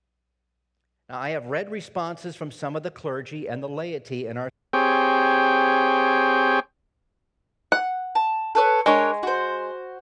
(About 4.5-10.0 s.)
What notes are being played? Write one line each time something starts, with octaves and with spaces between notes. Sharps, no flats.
C4 G4 G#4 C#5 G5
F#5
A5
A4 B4 C#5
G#3 D4 A#4 C#5
F#4 C5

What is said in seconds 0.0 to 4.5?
Now, I have read responses from some of the clergy and the laity in our